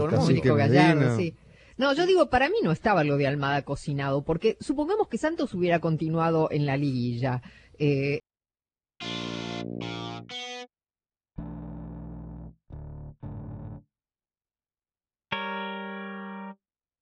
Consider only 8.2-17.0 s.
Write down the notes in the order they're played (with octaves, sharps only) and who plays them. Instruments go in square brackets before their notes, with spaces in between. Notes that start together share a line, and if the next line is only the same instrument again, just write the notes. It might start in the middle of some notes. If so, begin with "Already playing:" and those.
[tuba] A#1 [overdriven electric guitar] D4 F4
[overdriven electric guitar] A#2
B3
[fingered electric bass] B1 E3 A3 D4
D1 D2
G#1 F#2 A2 D3
[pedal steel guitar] G3 A#4 C#5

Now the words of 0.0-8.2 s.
todo el mundo. Gallardo, sí. No, yo digo, para mí no estaba lo de Almada cocinado, porque supongamos que Santos hubiera continuado en la liguilla. Eh,